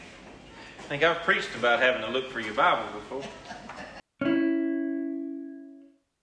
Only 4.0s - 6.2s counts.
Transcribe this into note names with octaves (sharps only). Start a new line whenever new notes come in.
C#4 E4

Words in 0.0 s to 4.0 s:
I think I've preached about having to look for your Bible before.